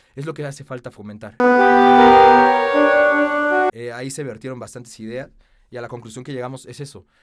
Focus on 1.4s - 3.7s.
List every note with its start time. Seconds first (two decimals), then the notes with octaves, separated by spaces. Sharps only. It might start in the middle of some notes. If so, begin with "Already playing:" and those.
Already playing: B3
1.59 G4
1.98 A#4
2.36 C#5
2.74 D4
3.14 D4
3.51 F#4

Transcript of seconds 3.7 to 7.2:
Eh, ahí se vertieron bastantes ideas y a la conclusión que llegamos es eso.